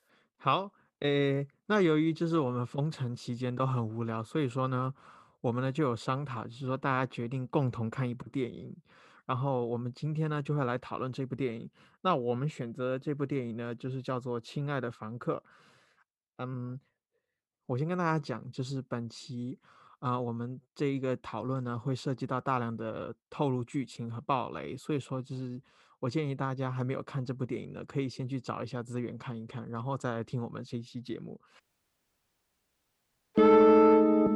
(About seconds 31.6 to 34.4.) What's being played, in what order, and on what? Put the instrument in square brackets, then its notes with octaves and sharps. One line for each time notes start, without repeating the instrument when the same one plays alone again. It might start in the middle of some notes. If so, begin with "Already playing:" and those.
[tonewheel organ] G#3 A3 D#4 [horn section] A4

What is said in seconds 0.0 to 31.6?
好，诶，那由于就是我们封城期间都很无聊，所以说呢，我们呢就有商讨，就是说大家决定共同看一部电影，然后我们今天呢就会来讨论这部电影。那我们选择这部电影呢，就是叫做《亲爱的房客》。嗯，我先跟大家讲，就是本期啊、我们这一个讨论呢，会涉及到大量的透露剧情和暴雷，所以说就是我建议大家还没有看这部电影的，可以先去找一下资源看一看，然后再来听我们这一期节目。